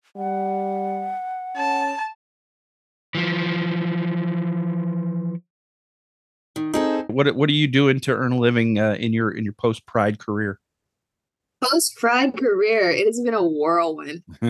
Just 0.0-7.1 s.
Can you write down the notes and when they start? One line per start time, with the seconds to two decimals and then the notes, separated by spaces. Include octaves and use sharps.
0.17 G3 F#5
1.57 C#4 A5
3.15 E3 F3
6.56 D#3
6.74 C4 D#4 G#4 A4